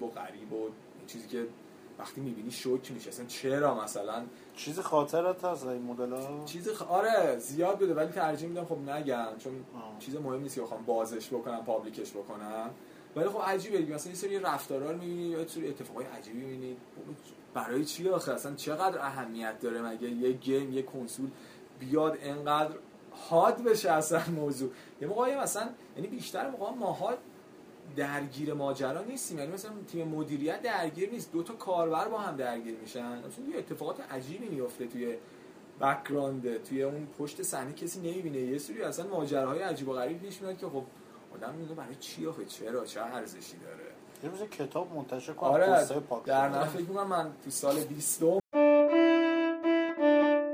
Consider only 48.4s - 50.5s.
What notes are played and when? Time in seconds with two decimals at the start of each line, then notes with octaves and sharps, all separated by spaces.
48.54 D4
48.90 E4
49.64 E4
50.00 D4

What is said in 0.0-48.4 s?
و غریب و یه چیزی که وقتی می‌بینی شوک میشه. اصلا چرا مثلا؟ چیز خاطرت هست این مدل ها چیز خ... آره زیاد بوده ولی ترجیح میدم خب نگم چون آه. چیز مهم نیست که بخوام بازش بکنم پابلیکش بکنم. ولی خب عجیبه دیگه. مثلا یه سری رفتارا رو می‌بینی یا سری اتفاقای عجیبی می‌بینی. برای چی آخه؟ اصلا چقدر اهمیت داره مگه یه گیم یه کنسول بیاد انقدر هاد بشه اصلا موضوع؟ یه موقعی مثلا یعنی بیشتر موقع ماها درگیر ماجرا نیستیم. یعنی مثلا تیم مدیریت درگیر نیست. دو تا کاربر با هم درگیر میشن. مثلا یه اتفاقات عجیبی میفته توی بک‌گراند توی اون پشت صحنه کسی نمی‌بینه. یه سری اصلا ماجراهای عجیب و غریب پیش میاد که خب آدم میگه برای چی آخه؟ چرا؟ چه ارزشی داره؟ یه روز کتاب منتشر کنم آره در. نه فکر می‌کنم من تو سال 20